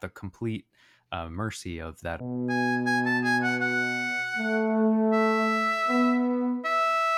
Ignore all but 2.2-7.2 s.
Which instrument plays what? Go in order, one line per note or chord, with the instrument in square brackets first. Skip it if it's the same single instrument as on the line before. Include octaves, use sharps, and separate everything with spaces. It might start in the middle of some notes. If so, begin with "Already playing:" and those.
Already playing: [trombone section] B2
[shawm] G#5
G#5
A5
G#5
F#5
F#5
[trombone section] A3
[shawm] E5
[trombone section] B3
[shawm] E5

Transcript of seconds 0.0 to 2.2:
the complete uh, mercy of that